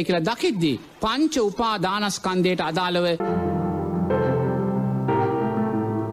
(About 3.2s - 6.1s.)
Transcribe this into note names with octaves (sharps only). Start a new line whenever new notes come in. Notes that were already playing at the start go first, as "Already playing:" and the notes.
Already playing: G3 F4 A4
F2
D#3
F2
G3
F2
C3 A4 C5
C3
G3
G3
C3
C3
A2 G4 A#4
A2
A3
A3
A2
A2